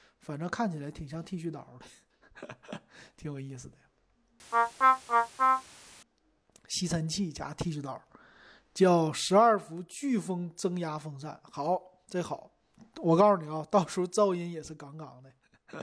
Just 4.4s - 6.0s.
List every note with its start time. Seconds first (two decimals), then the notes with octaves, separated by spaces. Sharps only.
4.53 A#3
4.81 C4
5.10 A#3
5.40 C4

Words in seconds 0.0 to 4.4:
反正看起来挺像剃须刀的，挺有意思的。